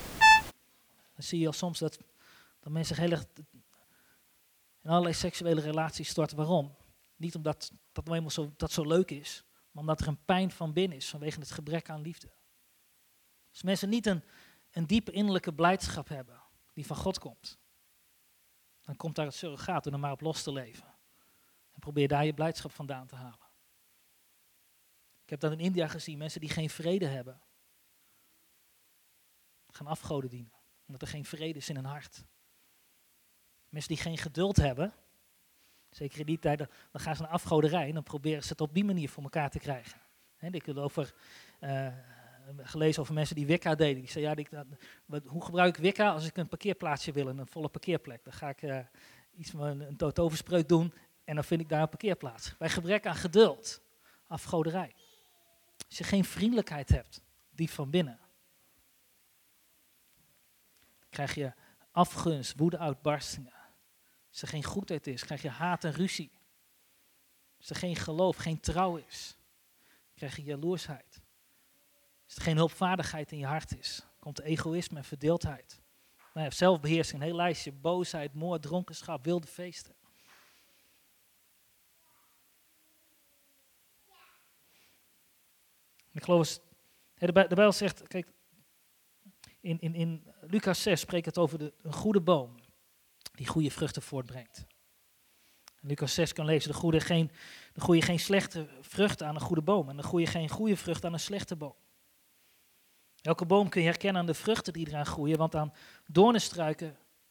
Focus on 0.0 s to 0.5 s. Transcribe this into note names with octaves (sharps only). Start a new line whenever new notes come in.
A5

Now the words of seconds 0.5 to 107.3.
Dan zie je al soms dat, dat mensen heel erg in allerlei seksuele relaties storten. Waarom? Niet omdat dat nou eenmaal zo, dat zo leuk is, maar omdat er een pijn van binnen is vanwege het gebrek aan liefde. Als mensen niet een, een diepe innerlijke blijdschap hebben die van God komt, dan komt daar het surrogaat door er maar op los te leven. En probeer daar je blijdschap vandaan te halen. Ik heb dat in India gezien, mensen die geen vrede hebben, gaan afgoden dienen, omdat er geen vrede is in hun hart. Mensen die geen geduld hebben, zeker in die tijd, dan gaan ze naar afgoderij en dan proberen ze het op die manier voor elkaar te krijgen. Ik heb over, uh, gelezen over mensen die Wicca deden. Die zeiden, ja, hoe gebruik ik Wicca als ik een parkeerplaatsje wil, een volle parkeerplek? Dan ga ik uh, iets een, een toverspreuk doen en dan vind ik daar een parkeerplaats. Bij gebrek aan geduld, afgoderij. Als je geen vriendelijkheid hebt, die van binnen, krijg je afgunst, woede-uitbarstingen. Als er geen goedheid is, krijg je haat en ruzie. Als er geen geloof, geen trouw is, krijg je jaloersheid. Als er geen hulpvaardigheid in je hart is, komt egoïsme en verdeeldheid. Nou ja, zelfbeheersing, een heel lijstje, boosheid, moord, dronkenschap, wilde feesten. Ik geloof, de Bijbel zegt, kijk, in, in, in Lucas 6 spreekt het over de, een goede boom die goede vruchten voortbrengt. Lucas 6 kan lezen, de goede geen, de goede geen slechte vruchten aan een goede boom en de goede geen goede vrucht aan een slechte boom. Elke boom kun je herkennen aan de vruchten die eraan groeien, want aan doornenstruiken